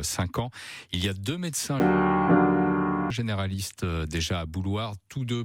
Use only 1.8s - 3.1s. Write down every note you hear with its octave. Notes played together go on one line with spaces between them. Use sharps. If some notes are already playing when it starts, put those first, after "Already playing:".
Already playing: D#2 D3 F#3 A#3 D4
D#2 D3 F#3 A#3 D4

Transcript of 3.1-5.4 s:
généralistes euh, déjà à Bouloir, tous deux